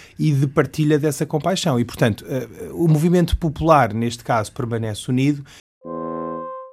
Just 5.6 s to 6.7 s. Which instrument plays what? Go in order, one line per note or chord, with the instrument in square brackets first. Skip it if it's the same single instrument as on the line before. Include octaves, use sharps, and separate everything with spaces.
[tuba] E2 [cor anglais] C5